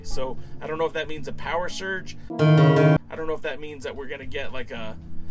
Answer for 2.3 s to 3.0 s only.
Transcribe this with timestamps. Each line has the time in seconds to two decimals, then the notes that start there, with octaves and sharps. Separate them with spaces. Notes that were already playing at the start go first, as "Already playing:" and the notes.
Already playing: E3 A#3 E4
2.39 D#3
2.57 C#3
2.76 D#3